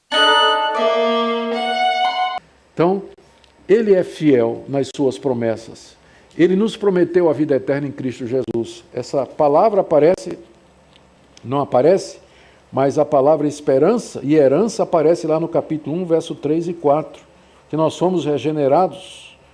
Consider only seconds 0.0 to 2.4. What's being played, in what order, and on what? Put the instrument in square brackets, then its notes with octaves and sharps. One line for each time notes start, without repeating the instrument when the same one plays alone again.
[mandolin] D4 D#4 A4 [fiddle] F#6
[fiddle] A#3 [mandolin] D5 E5
[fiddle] F#5
[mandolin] C6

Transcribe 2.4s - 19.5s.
Então, ele é fiel nas suas promessas. ele nos prometeu a vida eterna em Cristo Jesus. Essa palavra aparece, não aparece, mas a palavra esperança e herança aparece lá no capítulo 1, verso 3 e 4, que nós somos regenerados